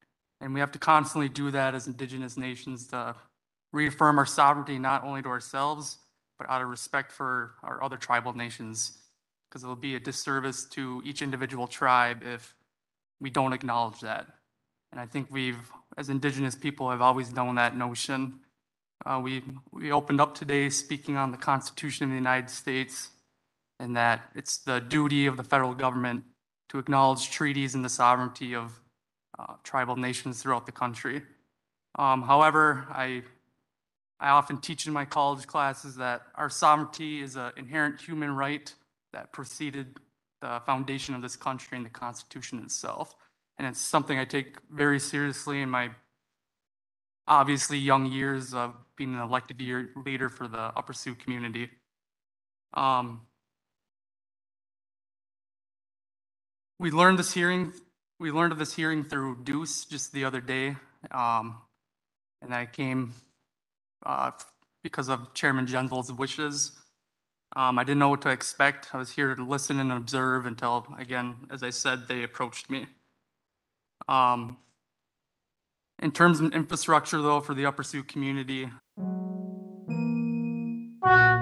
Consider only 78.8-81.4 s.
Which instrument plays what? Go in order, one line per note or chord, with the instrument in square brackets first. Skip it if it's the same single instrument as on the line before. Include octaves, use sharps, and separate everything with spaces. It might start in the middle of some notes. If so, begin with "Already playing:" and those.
[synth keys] F#3 G#3
E3 A#3 D#7
[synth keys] B1 A#2 [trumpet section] F#4